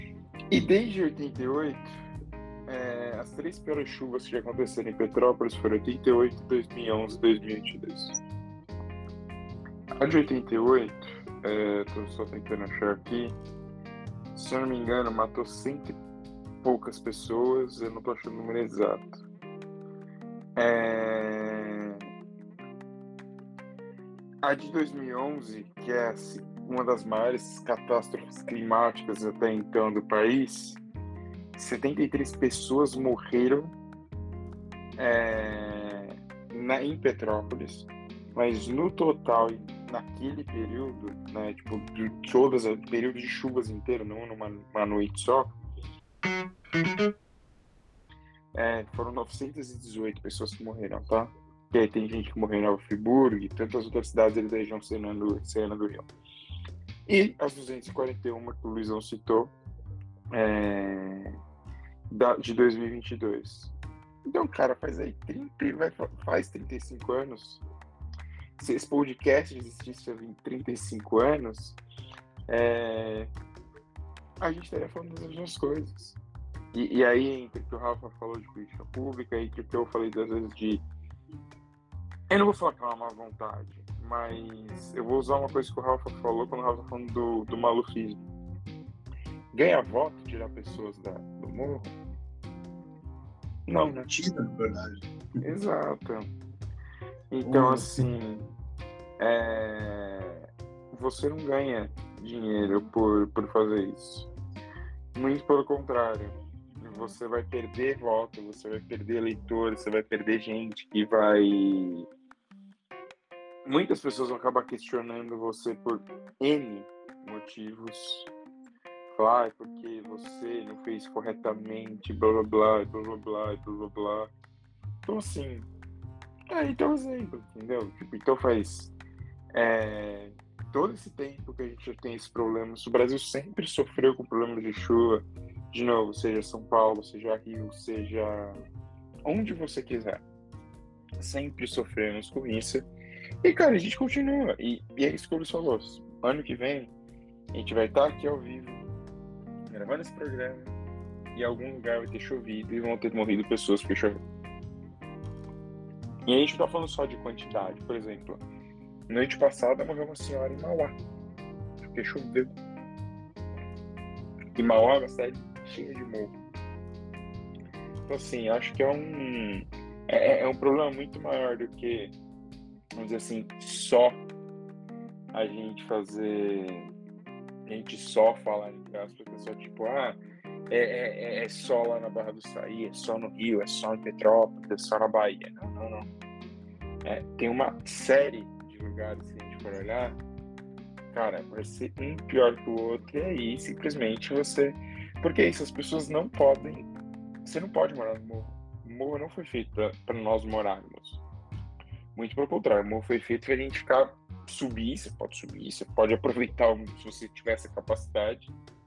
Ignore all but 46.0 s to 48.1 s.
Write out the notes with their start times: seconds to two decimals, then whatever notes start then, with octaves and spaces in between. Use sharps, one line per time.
46.25 F#3
46.74 E3
46.86 F#3
46.99 G#3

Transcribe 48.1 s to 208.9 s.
é, foram 918 pessoas que morreram, tá? E aí tem gente que morreu em Nova Friburgo e tantas outras cidades da região serrana do, serrana do Rio. E as 241 que o Luizão citou, é, da, de 2022. Então, cara, faz aí 30, vai, faz 35 anos. Se esse podcast existisse há 35 anos, é, a gente estaria falando das mesmas coisas. E, e, aí, entre o que o Rafa falou de política pública entre o que eu falei das vezes de. Eu não vou falar que é uma má vontade, mas eu vou usar uma coisa que o Rafa falou quando o Rafa falando do, do malufismo. Ganha voto tirar pessoas da, do morro? Não, né? Tira, na verdade. Exato. Então, hum. assim, é... você não ganha dinheiro por, por fazer isso. Muito pelo contrário. Você vai perder voto, você vai perder eleitor, você vai perder gente que vai. Muitas pessoas vão acabar questionando você por N motivos. Falar, ah, é porque você não fez corretamente, blá blá blá, blá blá blá, blá blá. Então, assim. É, então, exemplo, entendeu? Tipo, então faz. É, todo esse tempo que a gente já tem esse problema, o Brasil sempre sofreu com problemas de chuva, de novo, seja São Paulo, seja Rio, seja onde você quiser. Sempre sofremos com isso. E, cara, a gente continua. E, e é isso que o Luiz falou. Ano que vem, a gente vai estar aqui ao vivo, gravando esse programa, e algum lugar vai ter chovido e vão ter morrido pessoas porque choveu. E a gente não tá falando só de quantidade, por exemplo. Noite passada morreu uma senhora em Mauá, porque choveu. E Mauá é uma cidade cheia de morro. Então, assim, acho que é um, é, é um problema muito maior do que vamos dizer assim, só a gente fazer. A gente só falar entre aspas, é só tipo, ah, é, é, é, só lá na Barra do Saí, é só no Rio, é só em Petrópolis, é só na Bahia. Não, não, não. É, tem uma série de lugares que a gente for olhar, cara, vai ser um pior que o outro, e aí simplesmente você. Porque isso, as pessoas não podem. Você não pode morar no morro. O morro não foi feito para nós morarmos. Muito pelo contrário, o morro foi feito para a gente ficar subir, você pode subir, você pode aproveitar se você tiver essa capacidade,